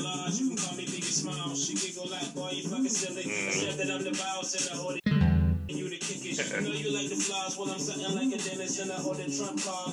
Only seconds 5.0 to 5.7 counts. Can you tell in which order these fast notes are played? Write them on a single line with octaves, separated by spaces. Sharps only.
G#3 D3 G3 E2